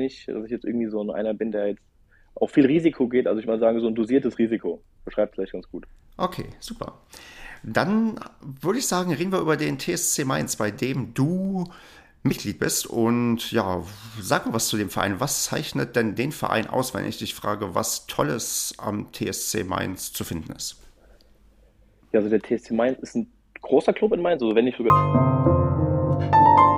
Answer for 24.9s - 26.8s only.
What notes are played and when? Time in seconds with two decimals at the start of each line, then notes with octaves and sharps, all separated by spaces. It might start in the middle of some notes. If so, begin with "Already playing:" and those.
Already playing: G1 C6 D#6
25.14 C3
25.46 F2
25.77 D#3
26.08 G1
26.33 A5
26.40 D3
26.46 A#5
26.57 C6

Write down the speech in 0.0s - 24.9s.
nicht, dass ich jetzt irgendwie so einer bin, der jetzt auf viel Risiko geht. Also ich mal sagen, so ein dosiertes Risiko. Beschreibt vielleicht ganz gut. Okay, super. Dann würde ich sagen, reden wir über den TSC Mainz, bei dem du Mitglied bist. Und ja, sag mal was zu dem Verein. Was zeichnet denn den Verein aus, wenn ich dich frage, was Tolles am TSC Mainz zu finden ist? Ja, also der TSC Mainz ist ein großer Club in Mainz, also wenn nicht sogar